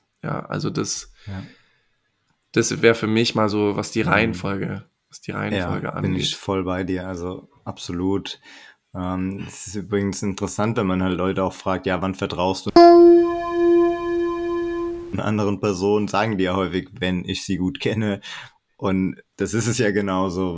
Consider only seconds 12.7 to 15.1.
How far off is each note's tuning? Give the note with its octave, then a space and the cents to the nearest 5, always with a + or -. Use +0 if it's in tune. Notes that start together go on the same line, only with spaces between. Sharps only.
F4 -30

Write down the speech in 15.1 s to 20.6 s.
einer anderen Person? Sagen die ja häufig, wenn ich sie gut kenne. Und das ist es ja genauso.